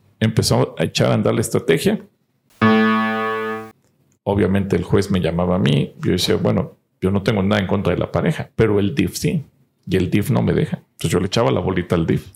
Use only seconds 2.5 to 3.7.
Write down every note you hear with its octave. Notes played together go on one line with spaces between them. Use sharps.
A2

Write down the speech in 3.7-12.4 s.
Obviamente el juez me llamaba a mí. Yo decía, bueno, yo no tengo nada en contra de la pareja, pero el DIF sí. Y el DIF no me deja. Entonces yo le echaba la bolita al DIF.